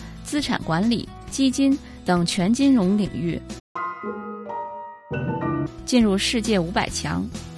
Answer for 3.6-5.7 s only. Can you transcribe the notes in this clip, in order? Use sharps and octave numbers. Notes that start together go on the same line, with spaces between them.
C6 D#6 F6 B6
G#3 G#4 A#4
D5 A#5
G1 C3 A#4 D5 F#6 E7
A2 E3 A5
C#2 D3 E4 D#5 D6 A#6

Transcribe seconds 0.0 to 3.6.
资产管理、基金等全金融领域，